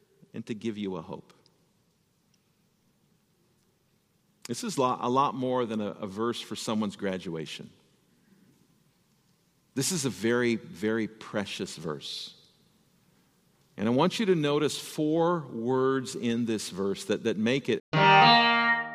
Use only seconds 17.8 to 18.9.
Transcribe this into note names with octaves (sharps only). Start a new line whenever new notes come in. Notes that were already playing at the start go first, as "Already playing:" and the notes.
D#3 G3
A#3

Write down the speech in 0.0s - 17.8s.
and to give you a hope. This is a lot more than a, verse for someone's graduation. This is a very, very precious verse. And I want you to notice four words in this verse that, that make it,